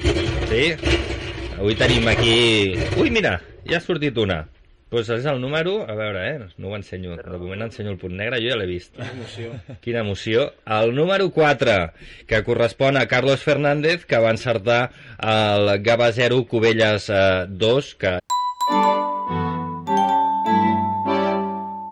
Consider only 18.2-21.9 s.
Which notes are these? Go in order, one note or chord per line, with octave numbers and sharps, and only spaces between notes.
B5
B5
G3 B3 D4 A4 D5 A5
B5
F#2 E3 B3 F#4 A4
G3 C#4 G4 A5
G5
A5
G2 F#3 A3 E4 A5
G3 C#4 E4 G4 D5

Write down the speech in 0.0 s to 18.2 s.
Sí? Avui tenim aquí... Ui, mira, ja ha sortit una. Pues és el número, a veure, eh, no ho ensenyo, de moment ensenyo el punt negre, jo ja l'he vist. Quina emoció. Quina emoció. El número 4, que correspon a Carlos Fernández, que va encertar el Gava 0, Cubelles eh, 2, que